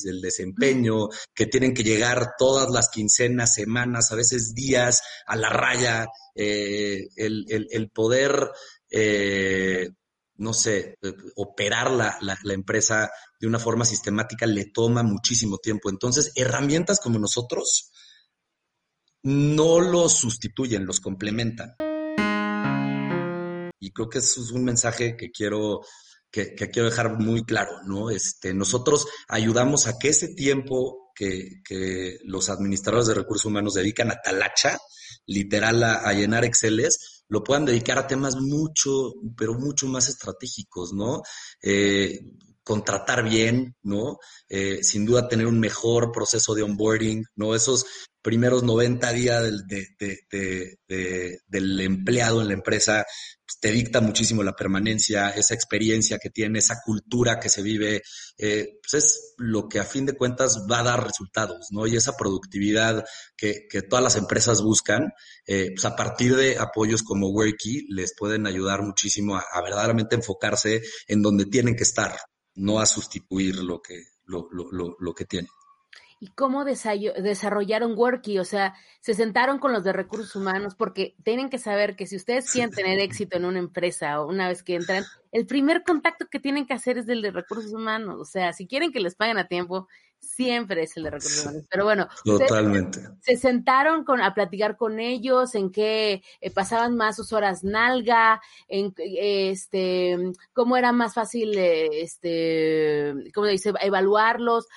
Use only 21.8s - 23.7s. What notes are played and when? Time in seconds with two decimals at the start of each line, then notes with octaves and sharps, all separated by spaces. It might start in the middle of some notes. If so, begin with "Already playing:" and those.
Already playing: D#4
22.18 G#3
22.64 C#3
23.10 F3